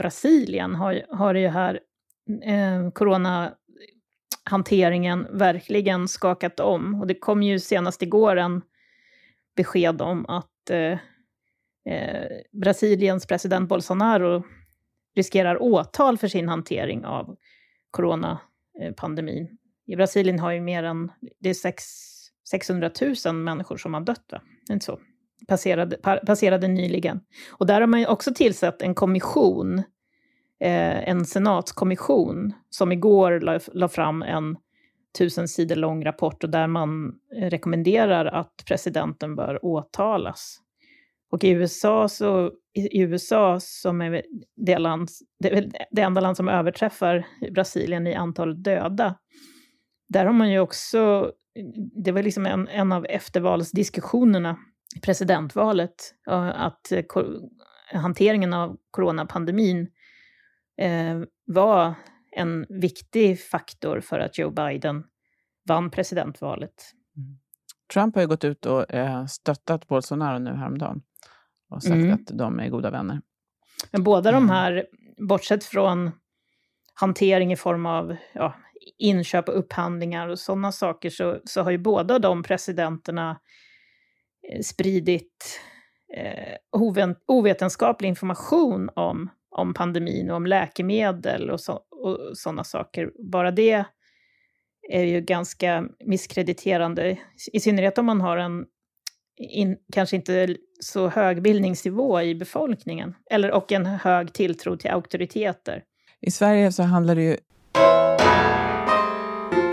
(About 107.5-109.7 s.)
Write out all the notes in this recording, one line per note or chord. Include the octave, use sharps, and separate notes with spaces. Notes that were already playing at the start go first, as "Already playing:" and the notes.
E2 E4 C5 C#5
B1 F2 G3 A3 G#4
C4 C5 D#5
F3